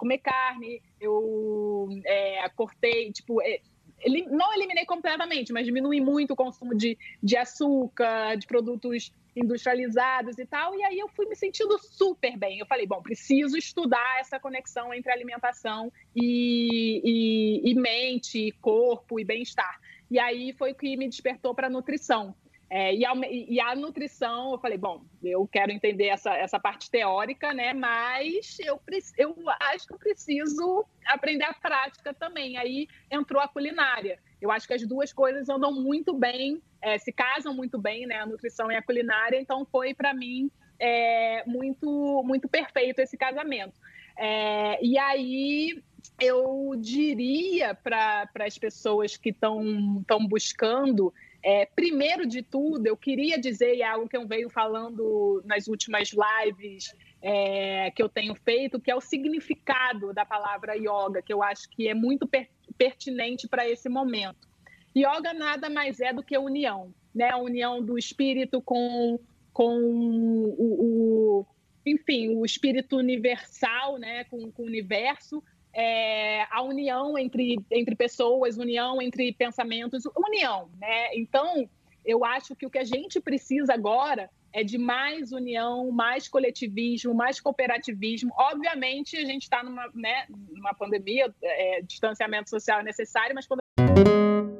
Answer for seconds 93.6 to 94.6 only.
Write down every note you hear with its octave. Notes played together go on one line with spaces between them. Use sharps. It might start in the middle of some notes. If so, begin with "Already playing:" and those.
B2
F#2
G3
G#3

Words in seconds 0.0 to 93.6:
comer carne, eu é, cortei, tipo, é, não eliminei completamente, mas diminui muito o consumo de, de açúcar, de produtos industrializados e tal, e aí eu fui me sentindo super bem. Eu falei, bom, preciso estudar essa conexão entre alimentação e, e, e mente, corpo e bem-estar. E aí foi o que me despertou para a nutrição. É, e, a, e, a, nutrição, eu falei, bom, eu quero entender essa, essa parte teórica, né? Mas eu, eu acho que eu preciso aprender a prática também. Aí entrou a culinária. Eu acho que as duas coisas andam muito bem, é, se casam muito bem, né? A nutrição e a culinária. Então foi para mim é, muito muito perfeito esse casamento. É, e aí eu diria para as pessoas que estão buscando é, primeiro de tudo, eu queria dizer, e é algo que eu venho falando nas últimas lives é, que eu tenho feito, que é o significado da palavra yoga, que eu acho que é muito per pertinente para esse momento. Yoga nada mais é do que união, né? A união do espírito com, com o, o enfim, o espírito universal, né? com, com o universo, é, a união entre, entre pessoas, união entre pensamentos, união, né? Então, eu acho que o que a gente precisa agora é de mais união, mais coletivismo, mais cooperativismo. Obviamente, a gente está numa, né, numa pandemia, é, distanciamento social é necessário, mas quando